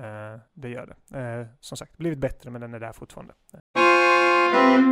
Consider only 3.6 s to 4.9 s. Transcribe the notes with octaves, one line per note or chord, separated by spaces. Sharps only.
F4 C5 G#5 C#6
C4 G4 B4 E5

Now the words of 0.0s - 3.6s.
Eh, det gör det. Eh, som sagt, blivit bättre men den är där fortfarande.